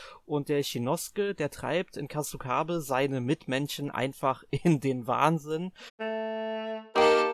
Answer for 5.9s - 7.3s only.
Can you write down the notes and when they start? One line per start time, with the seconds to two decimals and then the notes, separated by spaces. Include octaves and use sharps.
6.00 A3
6.96 A#3 D#4 G4 A4 A#4 G5